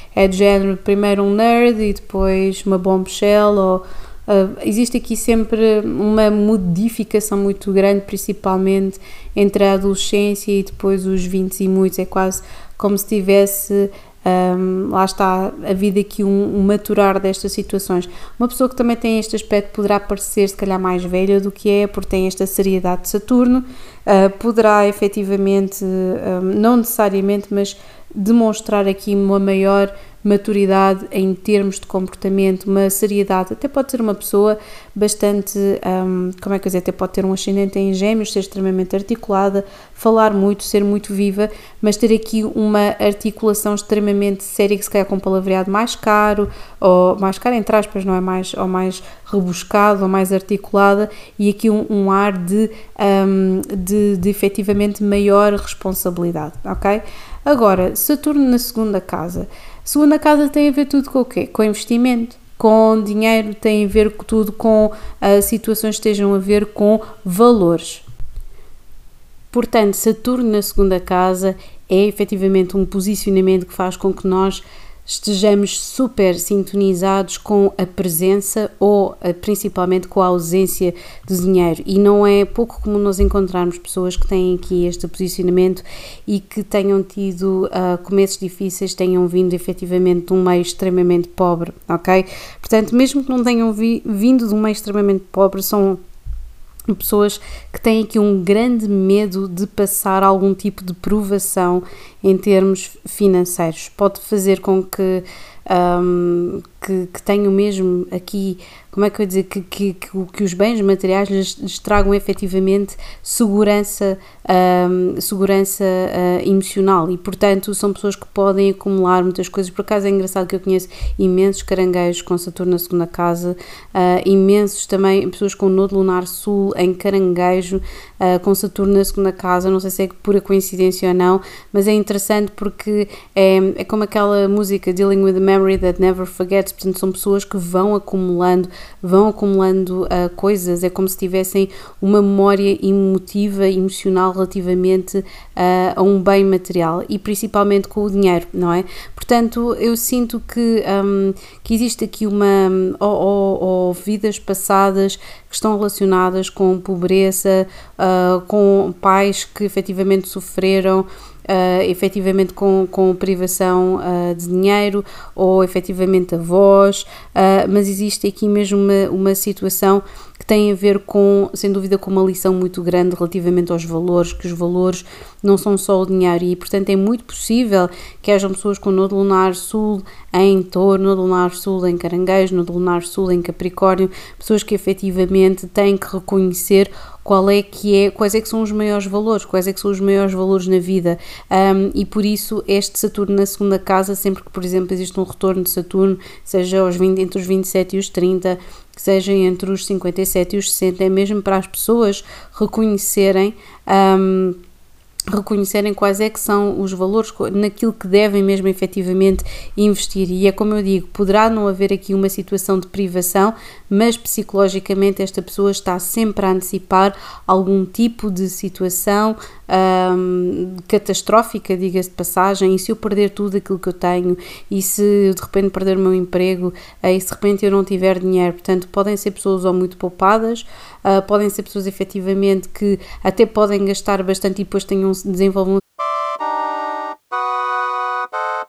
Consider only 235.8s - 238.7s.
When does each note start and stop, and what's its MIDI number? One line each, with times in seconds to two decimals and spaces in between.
235.99 236.35 74
235.99 236.35 76
235.99 236.35 84
235.99 236.35 86
236.40 237.12 62
236.40 237.12 63
236.40 237.12 67
236.40 237.12 82
237.32 238.24 66
237.32 238.24 71
237.32 238.24 78
237.32 238.24 87
238.33 238.62 69
238.33 238.62 72
238.33 238.62 75
238.33 238.62 78